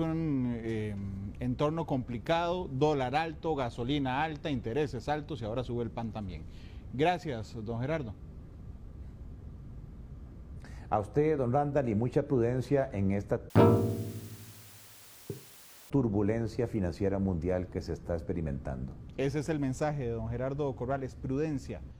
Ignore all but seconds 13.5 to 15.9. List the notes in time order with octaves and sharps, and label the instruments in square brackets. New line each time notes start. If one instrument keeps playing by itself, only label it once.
[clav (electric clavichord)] A1 G2 A#2 A3 A#3 E4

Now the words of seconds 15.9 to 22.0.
turbulencia financiera mundial que se está experimentando. Ese es el mensaje de don Gerardo Corrales, prudencia,